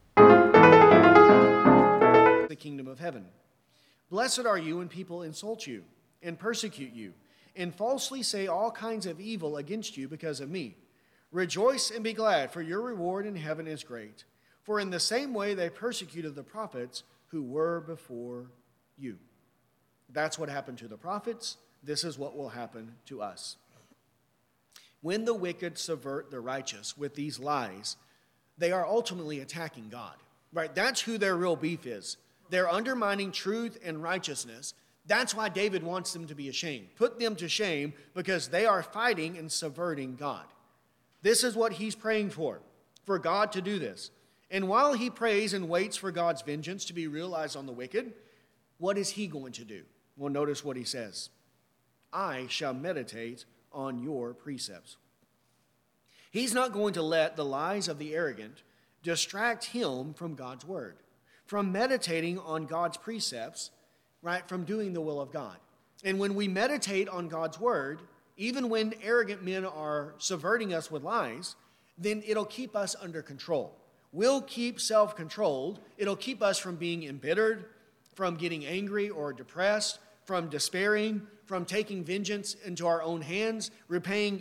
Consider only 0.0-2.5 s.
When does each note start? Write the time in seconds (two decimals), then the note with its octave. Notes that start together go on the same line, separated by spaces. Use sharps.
0.17 A2 G#3 C4 G#4
0.30 F4
0.54 G#2 E3 B3 A4
0.63 B4
0.72 A4
0.81 G#4
0.91 G#2 F3 B3 E4
1.03 F4
1.15 G#4
1.28 B2 G#3 C4 E4
1.65 C2 C3 F3 G#3 D4
2.01 B2 B3 E4 A4
2.14 A4
2.26 B4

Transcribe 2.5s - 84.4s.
the kingdom of heaven. Blessed are you when people insult you and persecute you, and falsely say all kinds of evil against you because of me. Rejoice and be glad, for your reward in heaven is great. For in the same way they persecuted the prophets who were before you. That's what happened to the prophets. This is what will happen to us. When the wicked subvert the righteous with these lies, they are ultimately attacking God. Right? That's who their real beef is. They're undermining truth and righteousness. That's why David wants them to be ashamed. Put them to shame because they are fighting and subverting God. This is what he's praying for, for God to do this. And while he prays and waits for God's vengeance to be realized on the wicked, what is he going to do? Well, notice what he says I shall meditate on your precepts. He's not going to let the lies of the arrogant distract him from God's word, from meditating on God's precepts, right? From doing the will of God. And when we meditate on God's word, even when arrogant men are subverting us with lies, then it'll keep us under control. We'll keep self controlled. It'll keep us from being embittered, from getting angry or depressed, from despairing, from taking vengeance into our own hands, repaying